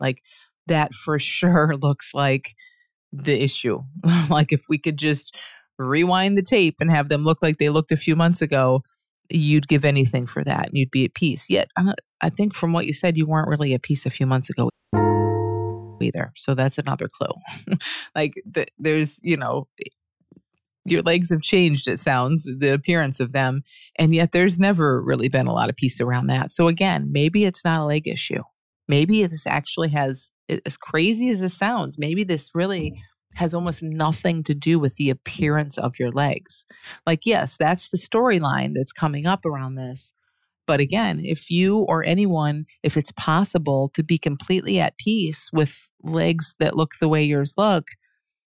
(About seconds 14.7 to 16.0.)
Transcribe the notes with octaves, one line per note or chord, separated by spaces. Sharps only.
G#2 F4 A4 A#5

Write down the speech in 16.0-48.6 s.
either. So that's another clue. like the, there's, you know, your legs have changed, it sounds, the appearance of them. And yet there's never really been a lot of peace around that. So again, maybe it's not a leg issue. Maybe this actually has, as crazy as it sounds, maybe this really has almost nothing to do with the appearance of your legs. Like, yes, that's the storyline that's coming up around this. But again, if you or anyone, if it's possible to be completely at peace with legs that look the way yours look,